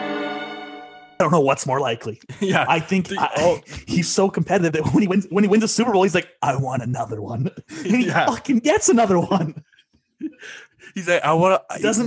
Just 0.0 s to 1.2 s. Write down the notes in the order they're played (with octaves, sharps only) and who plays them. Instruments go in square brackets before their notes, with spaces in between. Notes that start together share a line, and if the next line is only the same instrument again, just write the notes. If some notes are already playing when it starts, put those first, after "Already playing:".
Already playing: [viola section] D#3 G#3 D4 F#5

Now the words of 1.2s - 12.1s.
don't know what's more likely. yeah. I think The- I- oh. he's so competitive that when he wins when he wins a Super Bowl, he's like, I want another one. And he Yeah. fucking gets another one. He's like, I want to. It doesn't